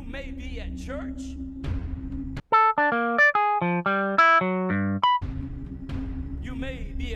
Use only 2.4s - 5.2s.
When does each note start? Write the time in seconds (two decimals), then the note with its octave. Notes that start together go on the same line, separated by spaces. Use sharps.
2.52 A4
2.78 D4
2.92 A#3
3.18 D5
3.35 G#4
3.62 F3
3.86 G3
4.18 E4
4.41 F#3
4.70 G2
5.03 B5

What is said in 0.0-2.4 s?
may be at church.